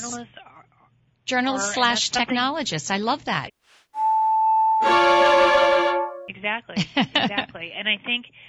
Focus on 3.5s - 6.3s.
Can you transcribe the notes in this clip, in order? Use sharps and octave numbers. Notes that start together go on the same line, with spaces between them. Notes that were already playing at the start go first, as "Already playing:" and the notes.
A5
F4 C#5 D5